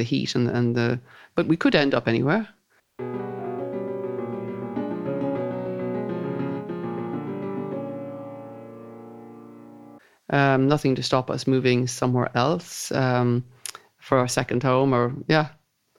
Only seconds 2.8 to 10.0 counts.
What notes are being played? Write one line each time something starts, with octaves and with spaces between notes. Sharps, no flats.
B2 G#4
G3
F#4
G3
F4
B2
B2 C#4
G3
G3
B2
A#2
G3
G3
A#2
G#3 D4
F3 D4
C#3 C#4
C#3 C#4
B2 C#4
F#3
F#3
B2
G#3
F3
C#3
C#3
G#3
F3
A#2
A#2
D3
G3
G3
D3
A#2 C#4